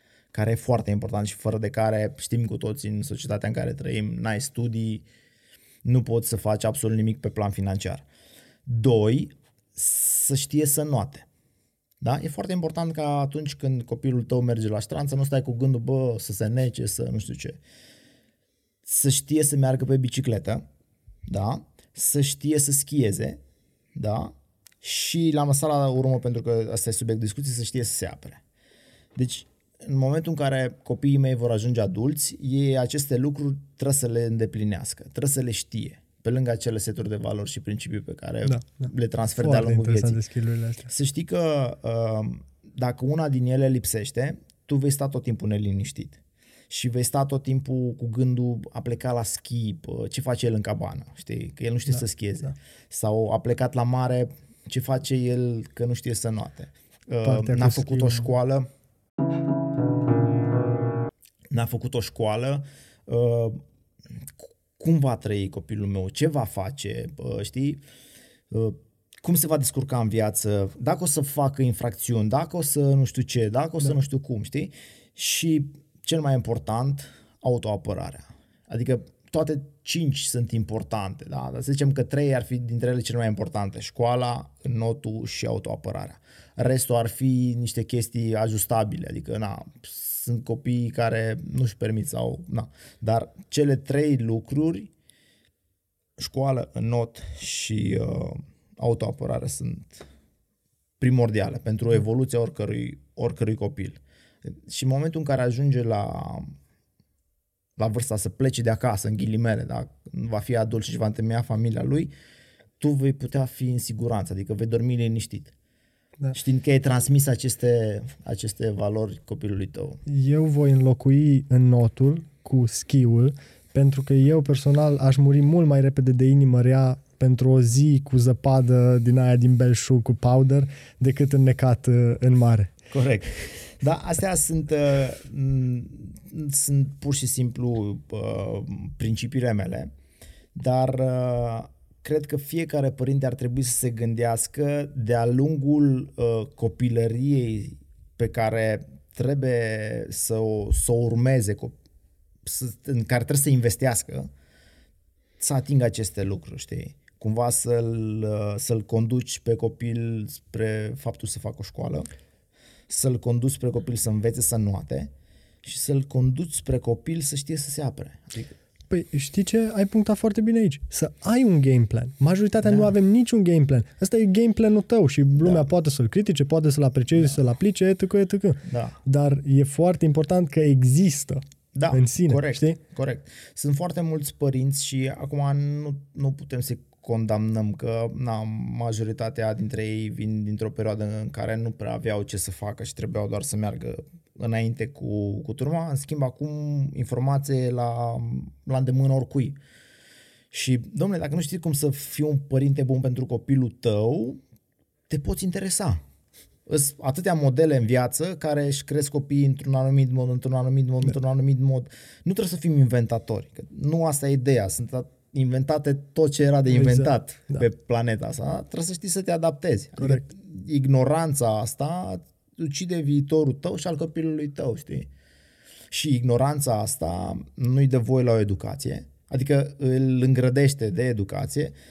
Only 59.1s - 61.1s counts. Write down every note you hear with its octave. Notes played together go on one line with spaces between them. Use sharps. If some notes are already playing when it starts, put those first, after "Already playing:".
C#3 E3
C#3 E3
B2 D3
A#2 C#3
B2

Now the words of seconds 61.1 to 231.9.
n-a făcut o școală, uh, cum va trăi copilul meu, ce va face, uh, știi, uh, cum se va descurca în viață, dacă o să facă infracțiuni, dacă o să nu știu ce, dacă o să da. nu știu cum, știi? Și cel mai important, autoapărarea. Adică toate cinci sunt importante, da? Dar să zicem că trei ar fi dintre ele cele mai importante. Școala, notul și autoapărarea. Restul ar fi niște chestii ajustabile, adică na, sunt copii care nu-și permit sau... Na. Dar cele trei lucruri, școală, not și uh, autoapărare sunt primordiale pentru evoluția oricărui, oricărui copil. Și în momentul în care ajunge la la vârsta să plece de acasă, în ghilimele, da? va fi adult și va întemeia familia lui, tu vei putea fi în siguranță, adică vei dormi liniștit. Da. Știind că ai transmis aceste, aceste valori copilului tău. Eu voi înlocui în notul cu skill pentru că eu personal aș muri mult mai repede de inimă rea pentru o zi cu zăpadă din aia din belșug cu powder decât înnecat uh, în mare. Corect. Da, astea sunt, uh, sunt pur și simplu uh, principiile mele, dar uh, cred că fiecare părinte ar trebui să se gândească de-a lungul uh, copilăriei pe care trebuie să o, să o urmeze, să, în care trebuie să investească, să atingă aceste lucruri, știi? Cumva să-l, uh, să-l conduci pe copil spre faptul să facă o școală, să-l conduci spre copil să învețe să nuate și să-l conduci spre copil să știe să se apere. Adică Păi știi ce? Ai punctat foarte bine aici. Să ai un game plan. Majoritatea da. nu avem niciun game plan. Asta e game planul tău și lumea da. poate să-l critique, poate să-l aprecieze, da. să-l aplice, etc., etc. Da. Dar e foarte important că există da, în sine. Corect, știi? corect. Sunt foarte mulți părinți și acum nu, nu putem să condamnăm că na, majoritatea dintre ei vin dintr-o perioadă în care nu prea aveau ce să facă și trebuiau doar să meargă înainte cu, cu turma. În schimb, acum informație la, la îndemână oricui. Și, domnule, dacă nu știți cum să fii un părinte bun pentru copilul tău, te poți interesa. Sunt atâtea modele în viață care își cresc copiii într-un anumit mod, într-un anumit mod, da. într-un anumit mod. Nu trebuie să fim inventatori. Că nu asta e ideea. Sunt inventate tot ce era de exact, inventat exact, da. pe planeta asta. Trebuie să știi să te adaptezi. Adică Corect. Adică ignoranța asta ucide viitorul tău și al copilului tău, știi? Și ignoranța asta nu-i de voie la o educație, adică îl îngrădește de educație,